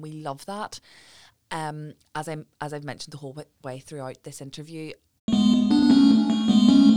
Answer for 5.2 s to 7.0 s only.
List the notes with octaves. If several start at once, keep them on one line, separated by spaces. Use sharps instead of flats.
A3
G#3 B3
B3 D4
B3
A3 C#4
A3
G#3 B3
A3 C#4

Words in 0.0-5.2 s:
we love that. Um, as I'm as I've mentioned the whole way throughout this interview,